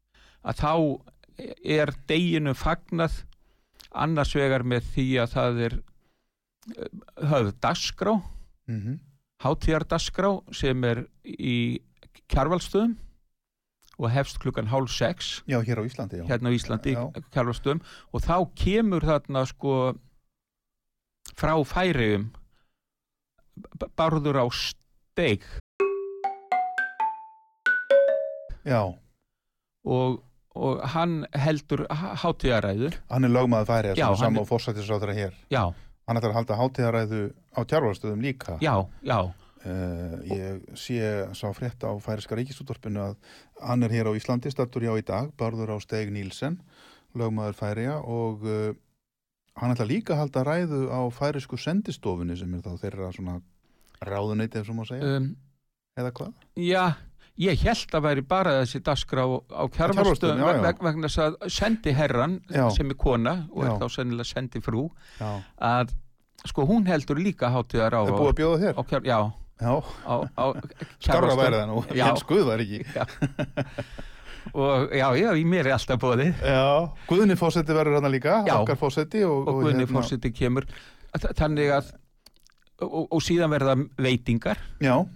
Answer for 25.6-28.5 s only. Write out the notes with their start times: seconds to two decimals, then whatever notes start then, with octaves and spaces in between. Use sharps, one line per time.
25.80 G4
26.24 G5
26.52 F#5
26.78 G6
27.00 A5
27.66 F#6
27.90 C#5
28.08 D#5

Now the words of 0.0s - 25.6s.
að þá er deginu fagnað annars vegar með því að það er eh, höfð dasgrá, Mm hátíðardasgrá sem er í kjarvalstöðum og hefst klukkan hálf sex. Já, hér á Íslandi, já. hérna á Íslandi kjarvalstöðum og þá kemur þarna sko frá færiðum barður á steig.